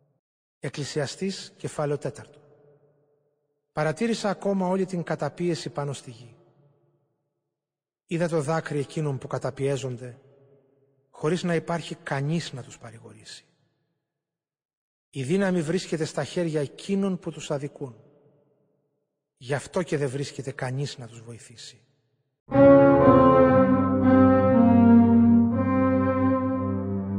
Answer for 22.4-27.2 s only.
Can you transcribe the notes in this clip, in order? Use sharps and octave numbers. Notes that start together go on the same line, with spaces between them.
F2 C#3 C#4
C4
G2
C4
G2 A#3
G2 C4
G2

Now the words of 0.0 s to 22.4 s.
Εκκλησιαστής κεφάλαιο τέταρτο. Παρατήρησα ακόμα όλη την καταπίεση πάνω στη γη. Είδα το δάκρυ εκείνων που καταπιέζονται, χωρίς να υπάρχει κανείς να τους παρηγορήσει. Η δύναμη βρίσκεται στα χέρια εκείνων που τους αδικούν. Γι' αυτό και δεν βρίσκεται κανείς να τους βοηθήσει.